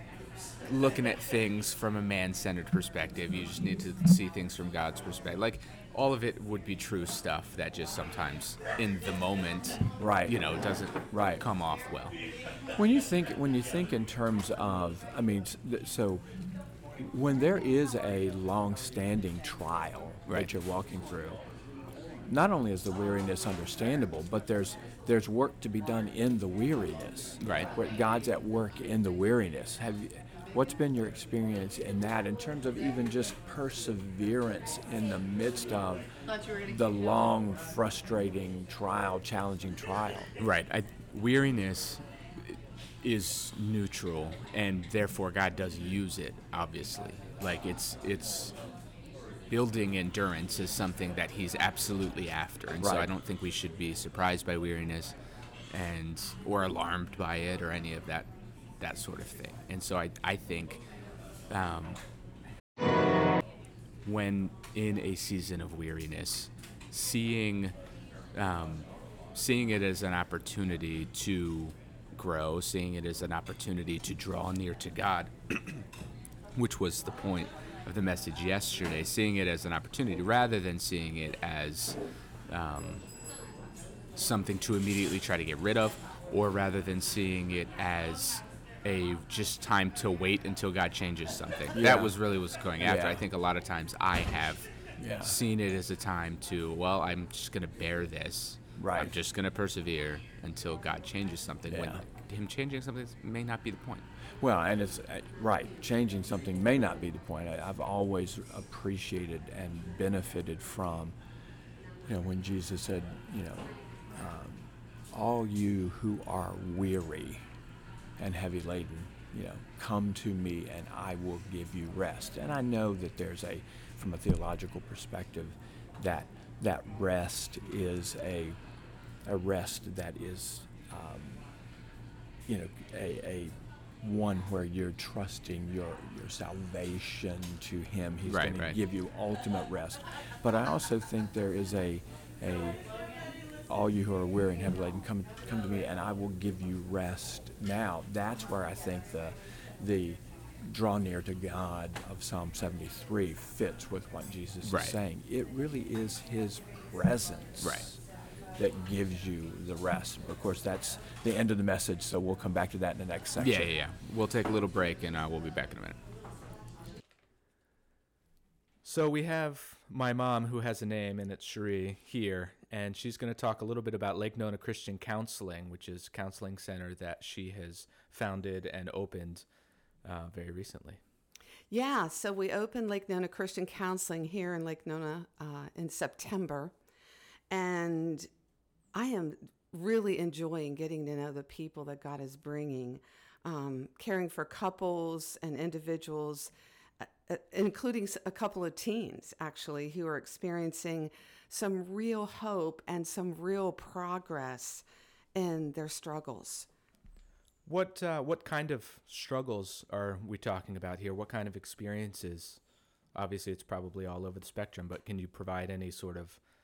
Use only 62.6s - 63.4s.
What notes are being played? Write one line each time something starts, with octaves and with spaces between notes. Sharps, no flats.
F2 C3 D#3 F#3 B4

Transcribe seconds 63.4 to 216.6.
when in a season of weariness, seeing um, seeing it as an opportunity to grow, seeing it as an opportunity to draw near to God, which was the point of the message yesterday, seeing it as an opportunity rather than seeing it as um, something to immediately try to get rid of, or rather than seeing it as a just time to wait until God changes something. Yeah. That was really what's going after. Yeah. I think a lot of times I have Yeah. seen it as a time to, well, I'm just going to bear this. Right. I'm just going to persevere until God changes something. Yeah. When Him changing something may not be the point. Well, and it's uh, right. Changing something may not be the point. I, I've always appreciated and benefited from, you know, when Jesus said, you know, um, all you who are weary and heavy laden, you know, come to me and I will give you rest. And I know that there's a, from a theological perspective, that that rest is a, a rest that is um, you know, a, a one where you're trusting your, your salvation to Him. He's Right, going to give you ultimate rest. But I also think there is a, a all you who are weary and heavy laden, come come to me, and I will give you rest. Now, that's where I think the the draw near to God of Psalm 73 fits with what Jesus Right. is saying. It really is His presence Right. that gives you the rest. Of course, that's the end of the message, so we'll come back to that in the next section. Yeah, yeah, yeah. We'll take a little break and uh, we'll be back in a minute. So we have my mom, who has a name, and it's Sheree, here, and she's going to talk a little bit about Lake Nona Christian Counseling, which is a counseling center that she has founded and opened uh, very recently. Yeah, so we opened Lake Nona Christian Counseling here in Lake Nona uh, in September. And I am really enjoying getting to know the people that God is bringing, um, caring for couples and individuals, uh, including a couple of teens actually, who are experiencing some real hope and some real progress in their struggles. What uh, what kind of struggles are we talking about here? What kind of experiences? Obviously, it's probably all over the spectrum, but can you provide any sort of